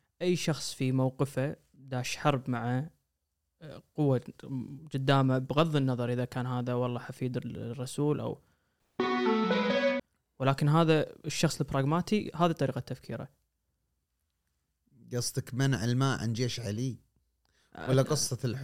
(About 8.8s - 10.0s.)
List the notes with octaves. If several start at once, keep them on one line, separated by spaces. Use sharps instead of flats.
B3 F#4
A3 A4
F#3
G#3 B4
B3 C#5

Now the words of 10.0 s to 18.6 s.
ولكن هذا الشخص البراغماتي هذه طريقة تفكيره. قصدك منع الماء عن جيش علي؟ ولا قصة الح...